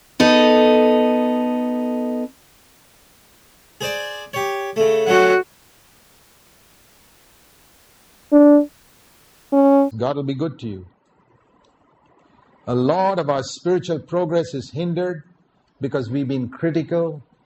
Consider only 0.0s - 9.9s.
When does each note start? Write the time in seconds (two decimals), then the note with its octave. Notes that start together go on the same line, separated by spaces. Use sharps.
0.20 B3 D#4 A4
3.81 G#4 C5 D5
4.33 G4 C#5
4.76 C#3 A3
5.07 F#3 A3 C#4 F#4 F#5
8.32 D4
9.53 C#4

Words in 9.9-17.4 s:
God will be good to you. A lot of our spiritual progress is hindered because we've been critical,